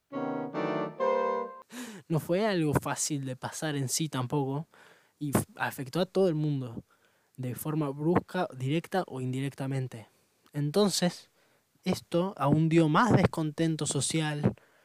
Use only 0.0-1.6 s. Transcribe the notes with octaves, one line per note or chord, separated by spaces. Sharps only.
C3 D#3 B3 C#4
D#3 E3 F#3 A3 D4 D5
G3 A#3 B4 C5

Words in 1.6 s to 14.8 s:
No fue algo fácil de pasar en sí tampoco y afectó a todo el mundo de forma brusca, directa o indirectamente. Entonces, esto aún dio más descontento social